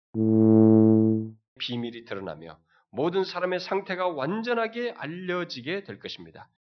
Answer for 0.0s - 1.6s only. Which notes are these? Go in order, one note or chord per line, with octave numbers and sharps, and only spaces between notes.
A2